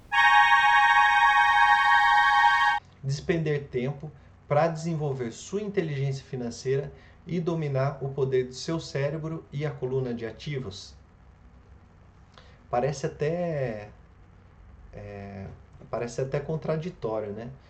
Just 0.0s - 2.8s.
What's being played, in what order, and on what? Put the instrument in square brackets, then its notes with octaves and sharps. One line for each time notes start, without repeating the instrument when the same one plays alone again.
[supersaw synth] G#5 A#5 C#6 G6 A#6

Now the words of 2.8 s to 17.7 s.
despender tempo para desenvolver sua inteligência financeira e dominar o poder do seu cérebro e a coluna de ativos. Parece até é, parece até contraditório, né?